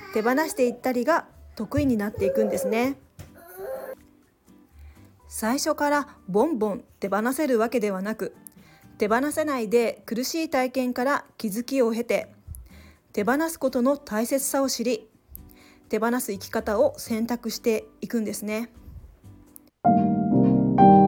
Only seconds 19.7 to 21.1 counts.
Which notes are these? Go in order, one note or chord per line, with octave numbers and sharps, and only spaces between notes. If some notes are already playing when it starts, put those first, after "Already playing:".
A1 G2 D#3 A#3 F5
C2 C3 D#3 G3 A#3
G2 D#3 G3 G5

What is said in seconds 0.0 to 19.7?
手放していったりが得意になっていくんですね。最初からボンボン手放せるわけではなく手放せないで苦しい体験から気づきを経て手放すことの大切さを知り手放す生き方を選択していくんですね